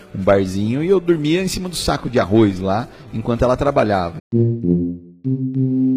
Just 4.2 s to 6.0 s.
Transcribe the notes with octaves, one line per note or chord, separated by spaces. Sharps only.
A#2
F2
C3
C3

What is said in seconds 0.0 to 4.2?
um barzinho, e eu dormia em cima do saco de arroz lá, enquanto ela trabalhava.